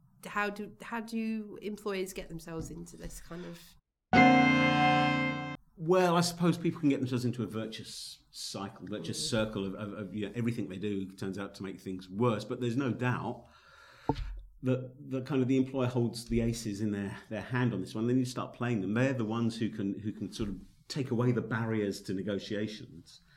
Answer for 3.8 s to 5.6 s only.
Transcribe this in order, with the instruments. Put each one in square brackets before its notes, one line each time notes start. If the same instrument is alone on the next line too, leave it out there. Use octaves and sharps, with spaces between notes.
[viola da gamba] F2 D3 C5 [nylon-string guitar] A#3 C4 [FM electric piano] F#5 C7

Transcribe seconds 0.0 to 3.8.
how do how do employers get themselves into this kind of